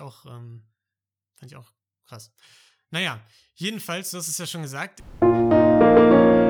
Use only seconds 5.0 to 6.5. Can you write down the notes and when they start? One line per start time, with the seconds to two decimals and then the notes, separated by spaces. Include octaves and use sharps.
5.22 A#2 F4
5.51 A#2 D#4
5.81 F3 A#3
5.97 A#3
6.10 F3 C#4